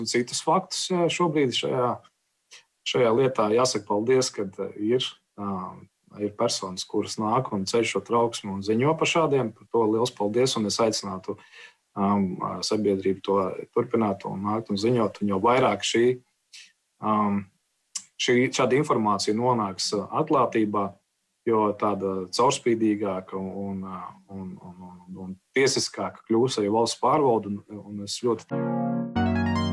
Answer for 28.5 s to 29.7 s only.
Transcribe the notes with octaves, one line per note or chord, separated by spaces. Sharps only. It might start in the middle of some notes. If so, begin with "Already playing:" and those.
Already playing: C#3 F3 A#3 C#4
F#2 D#3 F#3 A#3 F#5
E5
G#5
A#5
C6